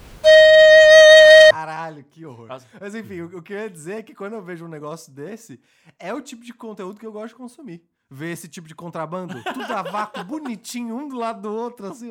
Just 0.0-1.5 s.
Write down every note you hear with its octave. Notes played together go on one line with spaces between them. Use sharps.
D#5